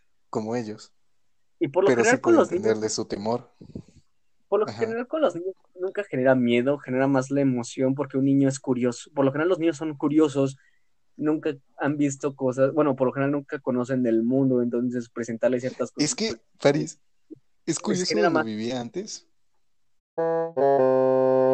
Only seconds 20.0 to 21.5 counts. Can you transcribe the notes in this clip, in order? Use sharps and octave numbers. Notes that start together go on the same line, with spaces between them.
E3
C3
C#3
C3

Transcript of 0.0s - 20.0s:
como ellos, Y por lo pero sí general con podía los niños, entenderle su temor. por lo Ajá. general con los niños nunca genera miedo, genera más la emoción porque un niño es curioso. Por lo general los niños son curiosos, nunca han visto cosas, bueno, por lo general nunca conocen del mundo, entonces presentarles ciertas cosas. Es que, París, es curioso donde más- vivía antes,